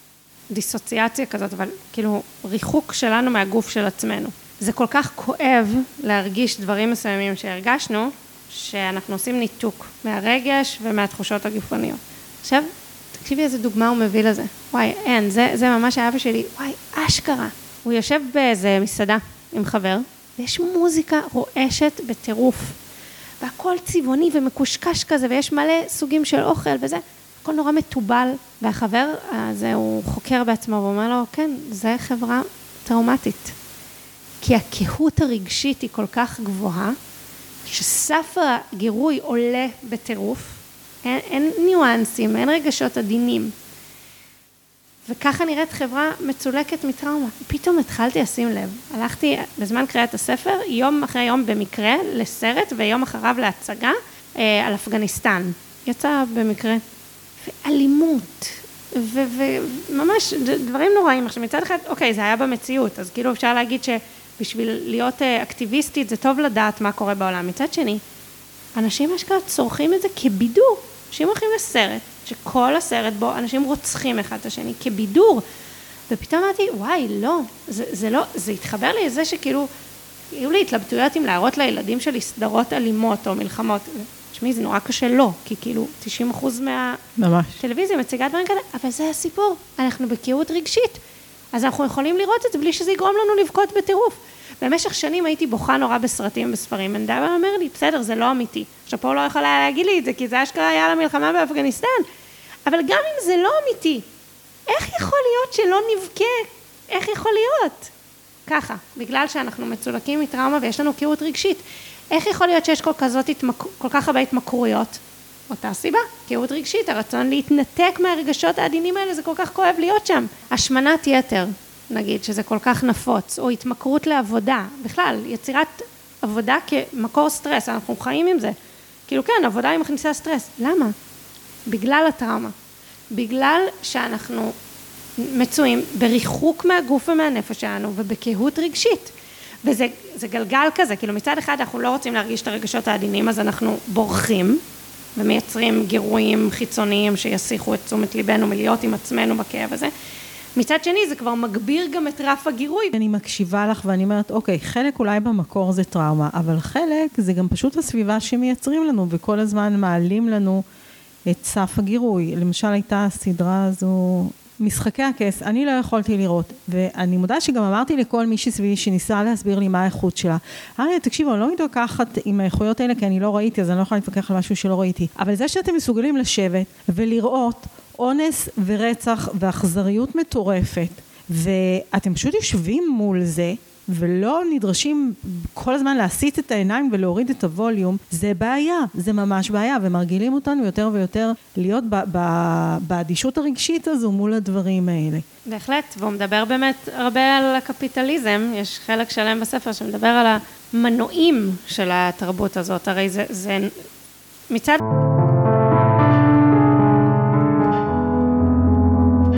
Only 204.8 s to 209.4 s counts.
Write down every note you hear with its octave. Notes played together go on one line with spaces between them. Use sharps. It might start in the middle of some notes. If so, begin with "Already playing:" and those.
Already playing: A2 A3
D3 C4
C3 F3
A3
A2
C3 D4
D3
G#4
G#3
D4
D3
G#3
E2
B3
F2 C3
E2
F2
G#3
E2
B3